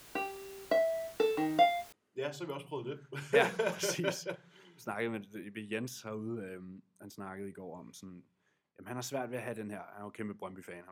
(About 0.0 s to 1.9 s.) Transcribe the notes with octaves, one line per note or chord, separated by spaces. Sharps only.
G4
E5
A4
D#3
F5